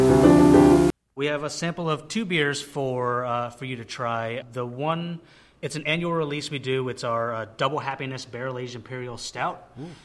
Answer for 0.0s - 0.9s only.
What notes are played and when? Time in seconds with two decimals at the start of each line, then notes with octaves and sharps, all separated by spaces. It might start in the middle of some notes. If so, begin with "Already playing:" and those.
Already playing: C2 C3
0.08 D2
0.23 F3 D4
0.39 C3 D4
0.54 D2 G4
0.69 F3 F4